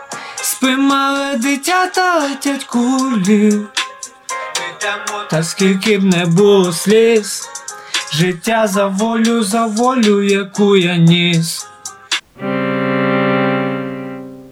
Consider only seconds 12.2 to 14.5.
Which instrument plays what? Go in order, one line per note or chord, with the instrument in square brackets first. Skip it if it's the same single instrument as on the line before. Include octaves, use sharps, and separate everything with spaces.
[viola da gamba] C#3 G3 C4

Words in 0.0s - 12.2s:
спи мале дитя та летять кулі. Та скільки б не було сліз, життя за волю, за волю, яку я ніс.